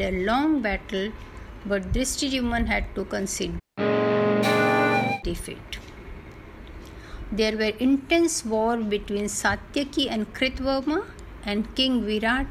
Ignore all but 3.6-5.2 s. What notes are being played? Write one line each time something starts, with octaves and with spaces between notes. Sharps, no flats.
F#2 A#2 G#3
G#3 D4 G5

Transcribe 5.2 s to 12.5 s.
defeat. There were intense war between Satyaki and Kritvarma and King Virat